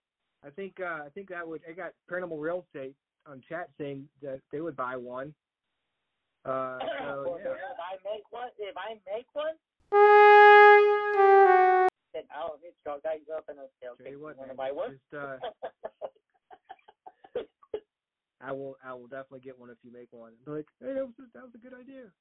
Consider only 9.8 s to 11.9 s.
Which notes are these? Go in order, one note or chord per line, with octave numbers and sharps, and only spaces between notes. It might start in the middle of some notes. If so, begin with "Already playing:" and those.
G#4
G4
F#4